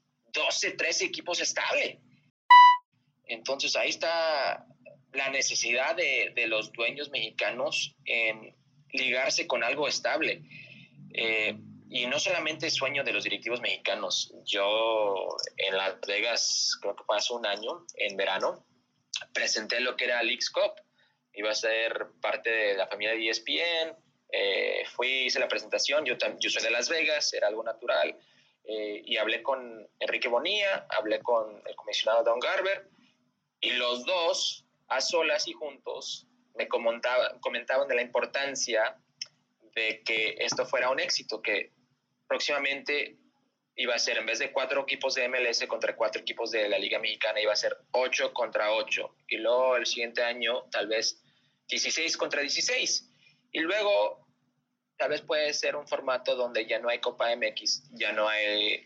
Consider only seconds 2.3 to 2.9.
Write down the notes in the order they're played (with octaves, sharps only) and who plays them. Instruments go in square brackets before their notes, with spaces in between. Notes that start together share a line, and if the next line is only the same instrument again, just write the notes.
[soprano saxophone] B5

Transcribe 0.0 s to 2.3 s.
12, 13 equipos estables.